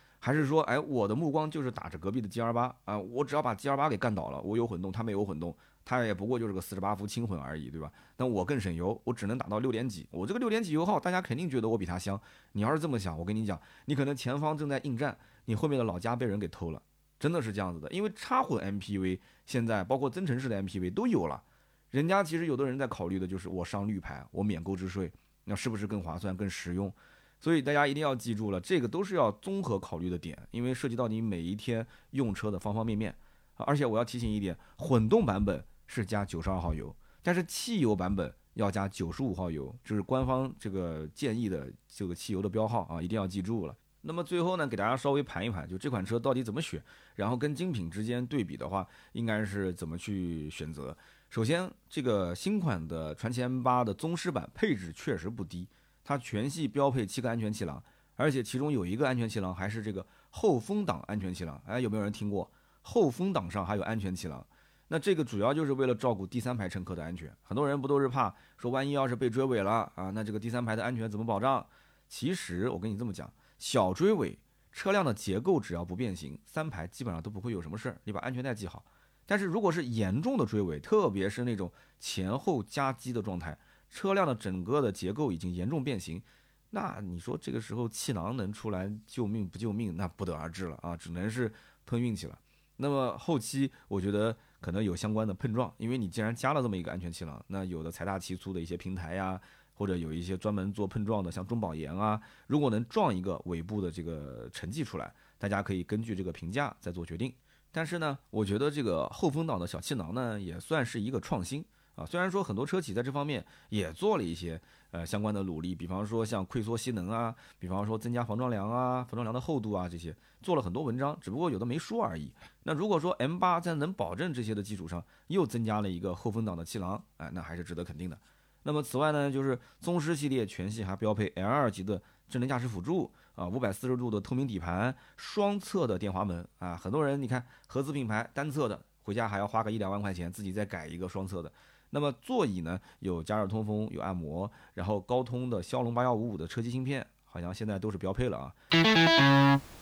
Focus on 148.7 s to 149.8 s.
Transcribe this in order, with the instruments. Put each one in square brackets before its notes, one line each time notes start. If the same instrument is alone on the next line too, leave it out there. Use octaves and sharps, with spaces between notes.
[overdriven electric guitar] E3
A3
E3
E4
C#3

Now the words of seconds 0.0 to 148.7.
还是说，哎，我的目光就是打着隔壁的 G R 八啊，我只要把 G R 八给干倒了，我有混动，它没有混动，它也不过就是个四十八伏轻混而已，对吧？那我更省油，我只能打到六点几，我这个六点几油耗，大家肯定觉得我比它香。你要是这么想，我跟你讲，你可能前方正在应战，你后面的老家被人给偷了，真的是这样子的。因为插混 M P V 现在包括增程式的 M P V 都有了，人家其实有的人在考虑的就是我上绿牌，我免购置税，那是不是更划算、更实用？所以大家一定要记住了，这个都是要综合考虑的点，因为涉及到你每一天用车的方方面面。而且我要提醒一点，混动版本是加九十二号油，但是汽油版本要加九十五号油，这是官方这个建议的这个汽油的标号啊，一定要记住了。那么最后呢，给大家稍微盘一盘，就这款车到底怎么选，然后跟精品之间对比的话，应该是怎么去选择。首先，这个新款的传祺 M8 的宗师版配置确实不低。它全系标配七个安全气囊，而且其中有一个安全气囊还是这个后风挡安全气囊。哎，有没有人听过后风挡上还有安全气囊？那这个主要就是为了照顾第三排乘客的安全。很多人不都是怕说万一要是被追尾了啊，那这个第三排的安全怎么保障？其实我跟你这么讲，小追尾车辆的结构只要不变形，三排基本上都不会有什么事儿。你把安全带系好。但是如果是严重的追尾，特别是那种前后夹击的状态。车辆的整个的结构已经严重变形，那你说这个时候气囊能出来救命不救命，那不得而知了啊，只能是碰运气了。那么后期我觉得可能有相关的碰撞，因为你既然加了这么一个安全气囊，那有的财大气粗的一些平台呀，或者有一些专门做碰撞的，像中保研啊，如果能撞一个尾部的这个成绩出来，大家可以根据这个评价再做决定。但是呢，我觉得这个后风挡的小气囊呢，也算是一个创新。啊，虽然说很多车企在这方面也做了一些呃相关的努力，比方说像溃缩吸能啊，比方说增加防撞梁啊、防撞梁的厚度啊这些，做了很多文章，只不过有的没说而已。那如果说 M8 在能保证这些的基础上，又增加了一个后风挡的气囊，哎，那还是值得肯定的。那么此外呢，就是宗师系列全系还标配 L2 级的智能驾驶辅助啊，五百四十度的透明底盘，双侧的电滑门啊，很多人你看合资品牌单侧的，回家还要花个一两万块钱自己再改一个双侧的。那么座椅呢，有加热通风，有按摩，然后高通的骁龙八幺五五的车机芯片，好像现在都是标配了啊。